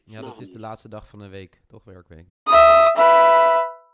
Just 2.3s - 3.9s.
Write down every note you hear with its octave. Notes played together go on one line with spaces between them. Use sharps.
E5 D#6
B4 E5